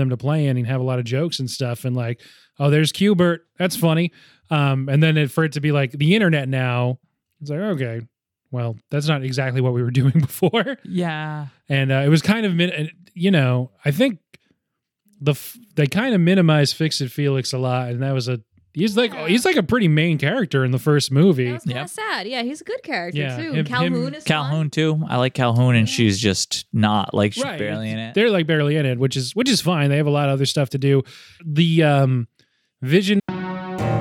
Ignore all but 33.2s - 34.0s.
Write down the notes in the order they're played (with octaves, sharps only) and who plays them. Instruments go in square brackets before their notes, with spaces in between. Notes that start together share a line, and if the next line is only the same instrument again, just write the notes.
[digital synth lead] F#3
[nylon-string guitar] D#2 A#2 D#3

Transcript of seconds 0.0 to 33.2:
them to play in and have a lot of jokes and stuff. And like, oh, there's Qbert, that's funny. Um, and then it, for it to be like the internet now, it's like okay, well, that's not exactly what we were doing before. Yeah. and uh, it was kind of min- you know i think the f- they kind of minimized fix it felix a lot and that was a he's like Yeah. he's like a pretty main character in the first movie That was kind of Yep. sad. Yeah, he's a good character Yeah, too. him- Calhoun him- is Calhoun fun. too. I like Calhoun and she's just not like she's Right. barely in it. they're like barely in it which is which is fine they have a lot of other stuff to do the um vision